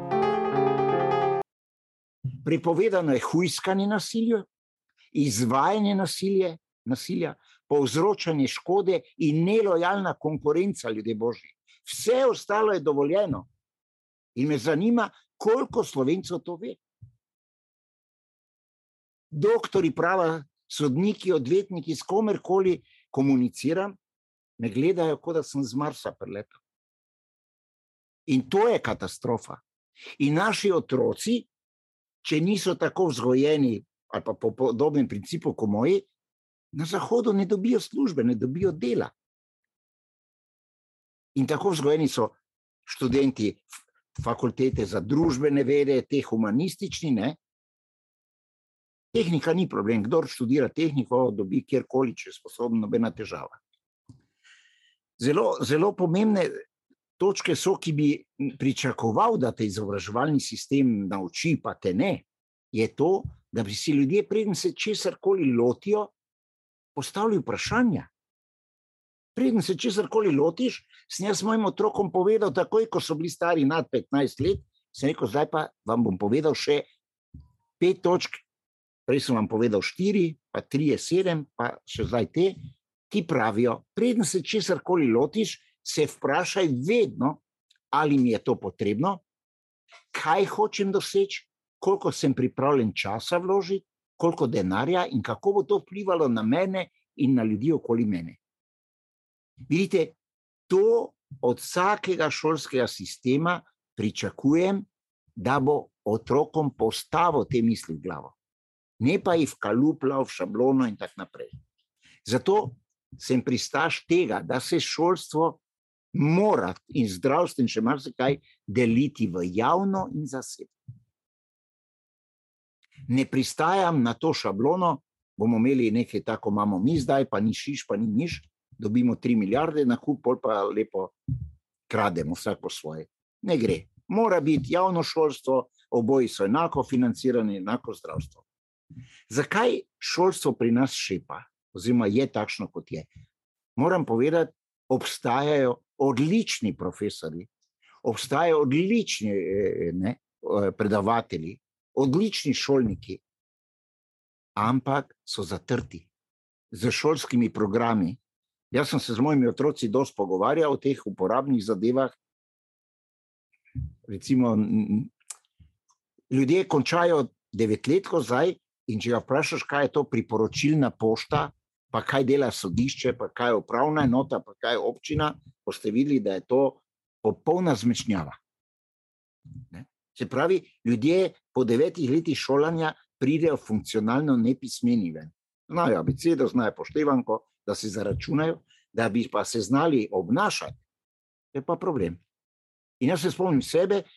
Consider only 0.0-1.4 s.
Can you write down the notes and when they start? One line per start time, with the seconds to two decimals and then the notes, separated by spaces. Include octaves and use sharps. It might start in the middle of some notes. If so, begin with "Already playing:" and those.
Already playing: C#3 F3
0.11 A3 G4
0.22 G#4
0.33 G4
0.45 G#4
0.52 C#3 G4
0.66 G#4
0.78 G4
0.89 F3 G#4
1.00 G4
1.11 G#4
1.22 G4